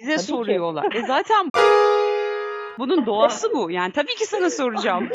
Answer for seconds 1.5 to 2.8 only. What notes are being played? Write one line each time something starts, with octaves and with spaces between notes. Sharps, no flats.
G#4 A#4 B4 F5 D6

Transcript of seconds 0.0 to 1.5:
bize soruyorlar. e zaten